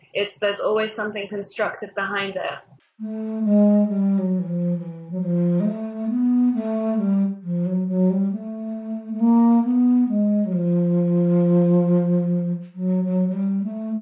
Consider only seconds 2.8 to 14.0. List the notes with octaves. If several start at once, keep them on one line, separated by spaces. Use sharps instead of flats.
A3
G#3
G3
F#3
E3
F3
E3
F#3
F3
G#3
A3
B3
A3
G3
F3
F#3
F#3
G3
A3
A3
A#3
B3
G#3
F#3
F3
F#3
F#3
F#3
G3
A3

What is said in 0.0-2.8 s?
It's there's always something constructive behind it.